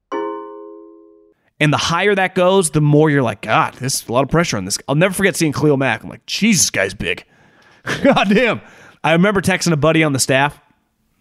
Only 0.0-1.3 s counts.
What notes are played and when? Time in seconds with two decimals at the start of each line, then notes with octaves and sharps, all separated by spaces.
0.12 E4 G#4 C5 C6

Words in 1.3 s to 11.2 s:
And the higher that goes, the more you're like, God, there's a lot of pressure on this. I'll never forget seeing Khalil Mack. I'm like, Jesus, guy's big. God damn. I remember texting a buddy on the staff,